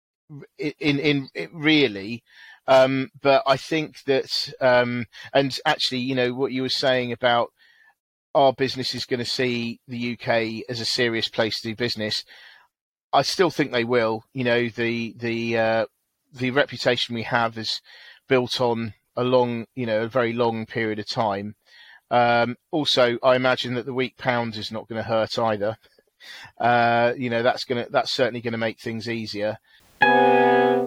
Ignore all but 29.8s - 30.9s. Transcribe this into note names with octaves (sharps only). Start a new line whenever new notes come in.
C3 B3 G#5